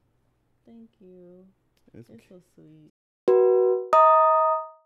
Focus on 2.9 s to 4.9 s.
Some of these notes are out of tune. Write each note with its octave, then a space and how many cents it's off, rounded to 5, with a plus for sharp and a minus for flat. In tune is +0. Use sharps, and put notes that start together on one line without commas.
F#4 +15 B4 -30
D#5 +40 A#5 +0 D#6 +0